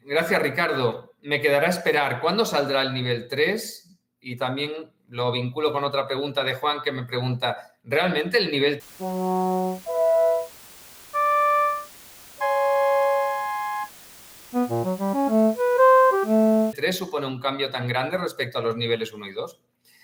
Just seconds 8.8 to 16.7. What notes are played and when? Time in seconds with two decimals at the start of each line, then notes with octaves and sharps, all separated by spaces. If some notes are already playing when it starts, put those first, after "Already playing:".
9.01 F#3
9.88 B4 E5
11.14 D5
12.41 C#5 G#5 C6
14.54 B3
14.69 A#2
14.85 F#3
14.98 G3
15.14 C#4
15.29 A3
15.57 B4
15.78 C5
16.12 G4
16.25 A3